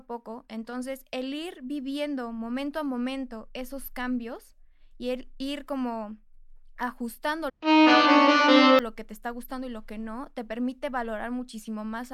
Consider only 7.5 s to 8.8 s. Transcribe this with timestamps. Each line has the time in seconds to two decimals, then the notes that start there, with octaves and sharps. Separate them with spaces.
7.65 D#4
7.87 B3 D4
8.07 C#4
8.28 D4
8.48 C4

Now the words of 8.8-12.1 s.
lo que te está gustando y lo que no, te permite valorar muchísimo más